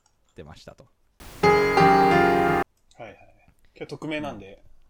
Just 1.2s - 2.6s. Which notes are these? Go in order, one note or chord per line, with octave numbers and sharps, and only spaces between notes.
F#1 G#4
F#2 D#3 G4
F#1 F4
D#3